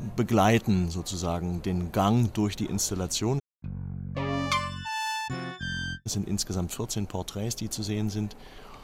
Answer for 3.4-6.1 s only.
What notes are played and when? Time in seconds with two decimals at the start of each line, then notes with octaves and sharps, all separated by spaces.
3.64 F#1
4.17 C#3 D5
4.52 C6 D6 F#6 A6 E7
4.86 A5
5.30 C3 E3 F3 F#4 A6
5.61 F1 G6